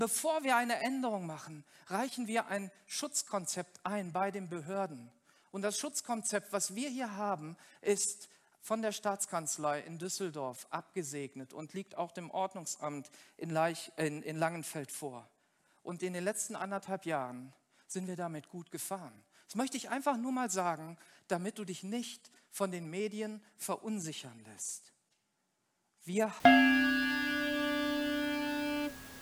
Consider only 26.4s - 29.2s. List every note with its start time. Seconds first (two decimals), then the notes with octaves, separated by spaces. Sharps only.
26.45 C4 D4 F5 G#6 F7